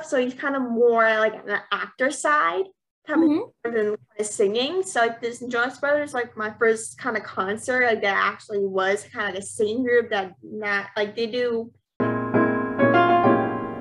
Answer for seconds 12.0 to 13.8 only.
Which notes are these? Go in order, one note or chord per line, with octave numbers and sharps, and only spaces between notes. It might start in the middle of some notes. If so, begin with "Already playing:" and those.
Already playing: A#2 G#3 C4 E4
A#2 G#3 C4 E4
A#2 G#3 C#4 E4 C#5
F4 F5
F4 F5
A#2 G#3 C#4 E4 G4 G5